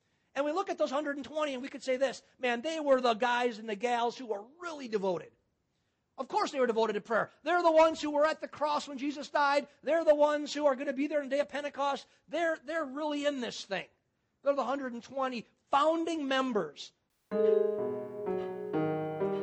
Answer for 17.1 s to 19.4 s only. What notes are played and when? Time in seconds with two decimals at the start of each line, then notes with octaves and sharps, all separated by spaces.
17.31 G#3 A4
17.39 G#4
17.46 G4
17.54 G#4
17.78 B2
18.26 F#3
18.73 D#3
19.20 G3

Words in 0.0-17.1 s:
And we look at those 120 and we could say this, man, they were the guys and the gals who were really devoted. Of course they were devoted to prayer. They're the ones who were at the cross when Jesus died. They're the ones who are going to be there on the day of Pentecost. They're, they're really in this thing. They're the 120 founding members